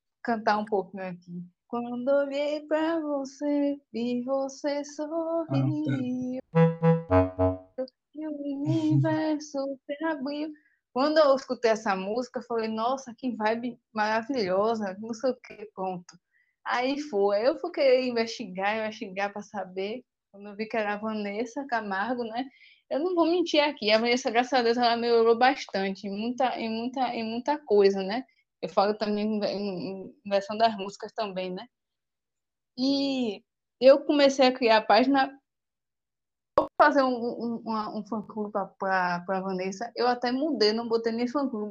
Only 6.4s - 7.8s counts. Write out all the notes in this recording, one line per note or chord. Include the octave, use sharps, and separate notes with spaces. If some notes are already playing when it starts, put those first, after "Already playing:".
E3
E3
F#2
F#2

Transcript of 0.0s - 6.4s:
cantar um pouquinho aqui. Quando olhei para você, vi você sorriu, ah, tá.